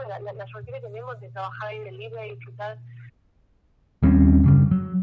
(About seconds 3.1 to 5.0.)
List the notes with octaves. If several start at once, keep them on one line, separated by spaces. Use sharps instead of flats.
D#2 G3 C4 C#4
F#2 C#3 G3
F#3